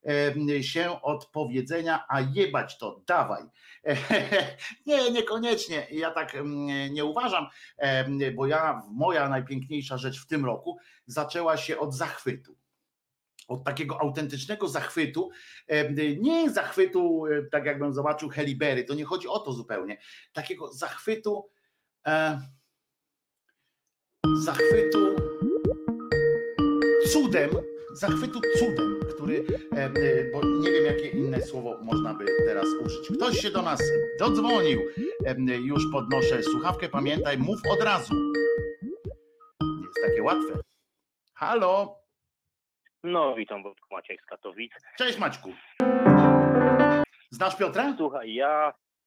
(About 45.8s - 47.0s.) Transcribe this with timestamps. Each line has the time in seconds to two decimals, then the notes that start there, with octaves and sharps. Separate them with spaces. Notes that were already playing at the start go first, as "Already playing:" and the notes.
Already playing: A3 B3 C4
46.06 F2 D3 G3 C4
46.24 C4
46.42 C4
46.55 B3
46.61 D4
46.67 C4
46.79 D4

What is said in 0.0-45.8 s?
się od powiedzenia, a jebać to, dawaj. Nie, niekoniecznie. Ja tak nie uważam, bo ja, moja najpiękniejsza rzecz w tym roku zaczęła się od zachwytu od takiego autentycznego zachwytu, nie zachwytu, e, tak jakbym zobaczył Helibery, to nie chodzi o to zupełnie, takiego zachwytu, e, zachwytu cudem, zachwytu cudem, który, e, e, bo nie wiem jakie inne słowo można by teraz użyć. Ktoś się do nas dodzwonił, e, już podnoszę słuchawkę, pamiętaj, mów od razu. Jest takie łatwe. Halo? No, witam, Wojtku Maciek z Katowic. Cześć Maćku.